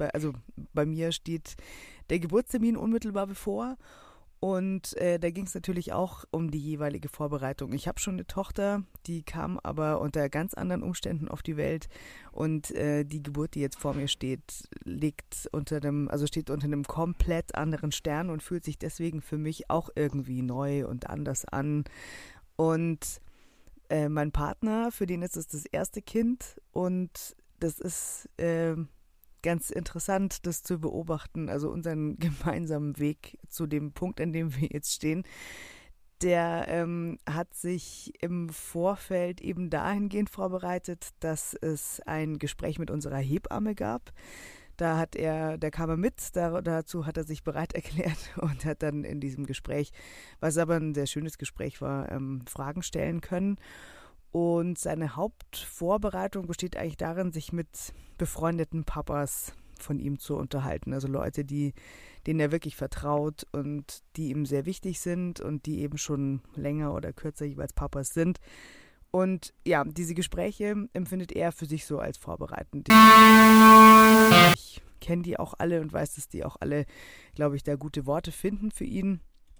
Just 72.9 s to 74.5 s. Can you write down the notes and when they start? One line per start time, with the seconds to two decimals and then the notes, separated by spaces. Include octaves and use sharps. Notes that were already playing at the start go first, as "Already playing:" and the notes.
Already playing: A3
74.32 F3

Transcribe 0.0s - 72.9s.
bei, also bei mir steht der Geburtstermin unmittelbar bevor und äh, da ging es natürlich auch um die jeweilige Vorbereitung. Ich habe schon eine Tochter, die kam aber unter ganz anderen Umständen auf die Welt und äh, die Geburt, die jetzt vor mir steht, liegt unter einem, also steht unter einem komplett anderen Stern und fühlt sich deswegen für mich auch irgendwie neu und anders an. Und äh, mein Partner, für den ist es das erste Kind und das ist äh, ganz interessant, das zu beobachten, also unseren gemeinsamen Weg zu dem Punkt, an dem wir jetzt stehen. Der ähm, hat sich im Vorfeld eben dahingehend vorbereitet, dass es ein Gespräch mit unserer Hebamme gab. Da hat er, da kam er mit, da, dazu hat er sich bereit erklärt und hat dann in diesem Gespräch, was aber ein sehr schönes Gespräch war, ähm, Fragen stellen können. Und seine Hauptvorbereitung besteht eigentlich darin, sich mit befreundeten Papas von ihm zu unterhalten. Also Leute, die, denen er wirklich vertraut und die ihm sehr wichtig sind und die eben schon länger oder kürzer jeweils Papas sind. Und ja, diese Gespräche empfindet er für sich so als vorbereitend.